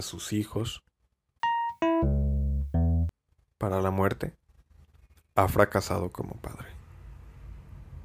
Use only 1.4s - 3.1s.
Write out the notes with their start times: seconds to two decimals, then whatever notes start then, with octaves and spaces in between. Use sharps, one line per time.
1.43 A#5
1.82 E4
2.03 C#2
2.74 E2